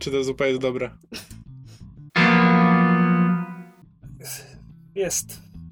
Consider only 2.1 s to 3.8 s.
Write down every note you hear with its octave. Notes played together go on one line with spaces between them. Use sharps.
F3 F#3 A#3 B3 F4